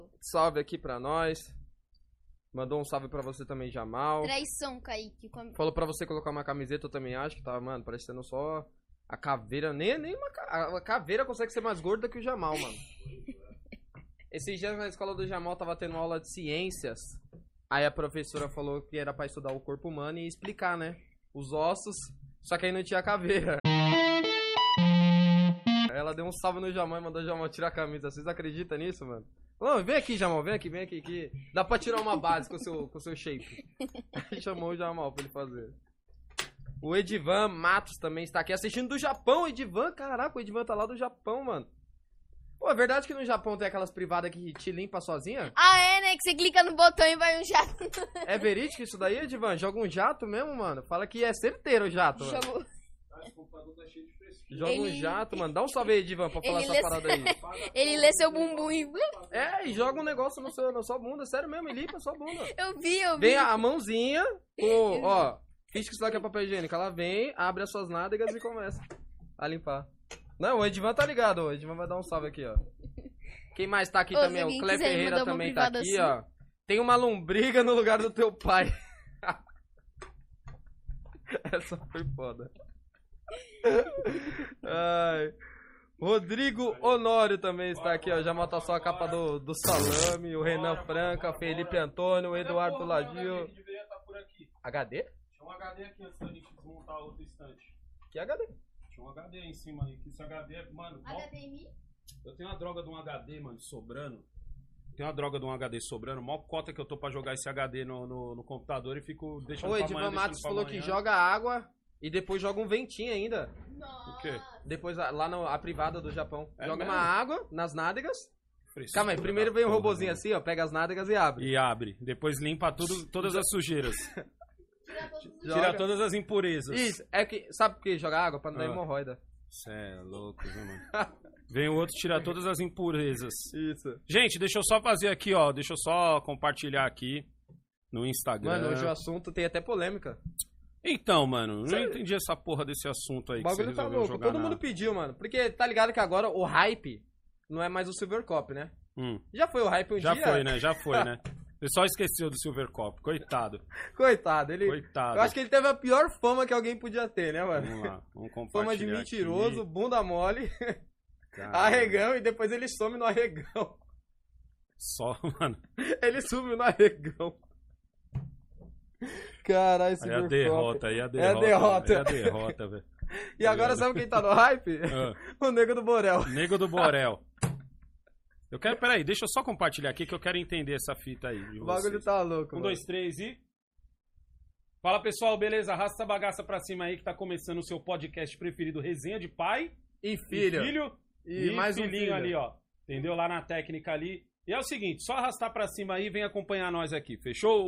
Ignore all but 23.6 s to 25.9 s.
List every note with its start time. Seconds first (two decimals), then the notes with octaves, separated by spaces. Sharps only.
23.65 D#3
23.92 E4
24.24 A4
24.57 B5
24.78 F3
25.67 A#3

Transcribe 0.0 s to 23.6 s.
salve aqui pra nós. Mandou um salve pra você também, Jamal. Traição, Kaique. Com- Falou pra você colocar uma camiseta, eu também acho que tava, mano, parecendo só a caveira. Nem, nem uma ca- a caveira consegue ser mais gorda que o Jamal, mano. Esses dias na escola do Jamal tava tendo aula de ciências. Aí a professora falou que era pra estudar o corpo humano e explicar, né? Os ossos. Só que aí não tinha caveira.